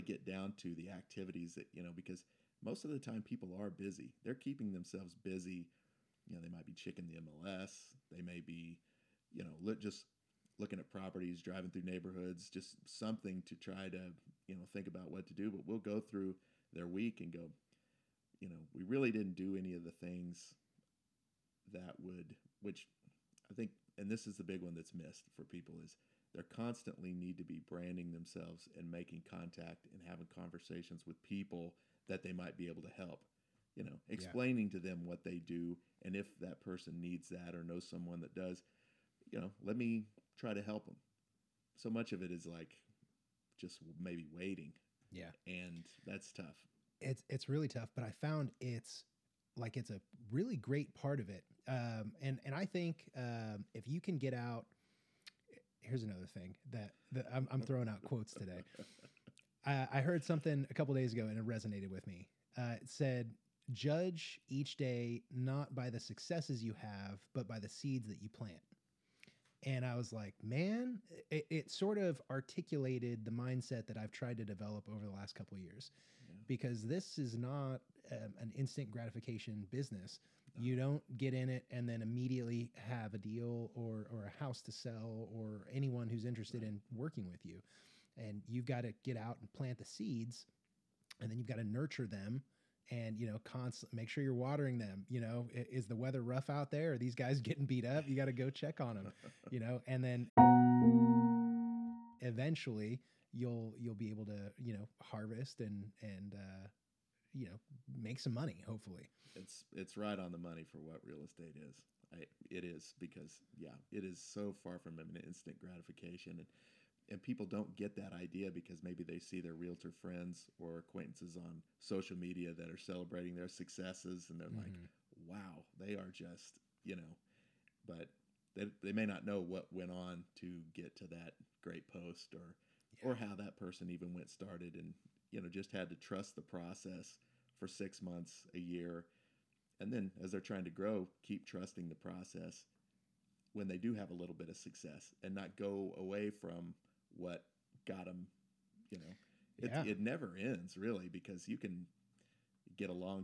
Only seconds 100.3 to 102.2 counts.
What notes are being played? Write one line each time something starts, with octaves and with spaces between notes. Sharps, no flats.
B2 F#5 A#5
A#3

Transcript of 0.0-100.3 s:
get down to the activities that, you know, because most of the time people are busy. They're keeping themselves busy. You know, they might be checking the MLS. They may be, you know, just looking at properties, driving through neighborhoods, just something to try to, you know, think about what to do. But we'll go through their week and go, you know, we really didn't do any of the things that would, which I think, and this is the big one that's missed for people is they're constantly need to be branding themselves and making contact and having conversations with people that they might be able to help. You know, explaining to them what they do and if that person needs that or knows someone that does, you know, let me try to help them. So much of it is like just maybe waiting, Yeah, and that's tough. it's it's really tough, but I found it's like it's a really great part of it. Um, and and I think um, if you can get out, here's another thing that, that I'm, I'm throwing out quotes today. I, I heard something a couple days ago and it resonated with me. Uh, it said, judge each day not by the successes you have, but by the seeds that you plant. And I was like, man, it, it sort of articulated the mindset that I've tried to develop over the last couple of years, because this is not um, an instant gratification business. You don't get in it and then immediately have a deal or or a house to sell or anyone who's interested in working with you. And you've got to get out and plant the seeds, and then you've got to nurture them and you know constant make sure you're watering them you know is the weather rough out there? Are these guys getting beat up? You got to go check on them you know? And then